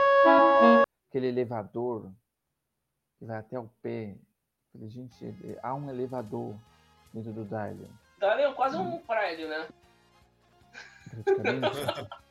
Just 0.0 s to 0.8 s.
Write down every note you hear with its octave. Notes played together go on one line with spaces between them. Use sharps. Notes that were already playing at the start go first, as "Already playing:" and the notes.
Already playing: C#5
C#4 E4
A#3